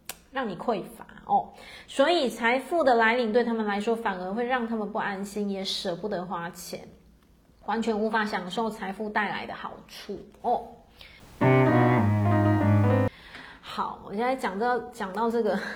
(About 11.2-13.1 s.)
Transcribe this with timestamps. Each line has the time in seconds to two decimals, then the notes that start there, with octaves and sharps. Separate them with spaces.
11.41 C3 D4
11.66 D#4
11.72 B2 F4
12.00 G#2
12.25 F4
12.31 D#4
12.45 D#4
12.60 G#2 D4
12.84 B3
12.90 C4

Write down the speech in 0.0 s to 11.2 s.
让你匮乏哦，所以财富的来临对他们来说反而会让他们不安心，也舍不得花钱，完全无法享受财富带来的好处哦。